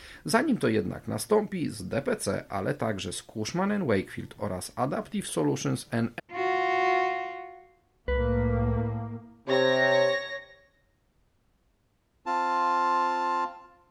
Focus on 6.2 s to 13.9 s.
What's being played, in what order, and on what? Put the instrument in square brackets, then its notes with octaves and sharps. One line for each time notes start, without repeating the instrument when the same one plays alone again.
[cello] F4 F#4
[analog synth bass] C2 [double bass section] A2 A#3 [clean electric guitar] B4
[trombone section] C3 [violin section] C#5 A#6
[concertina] C4 F4 A5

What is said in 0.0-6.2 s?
Zanim to jednak nastąpi, z DPC, ale także z Cushman Wakefield oraz Adaptive Solutions and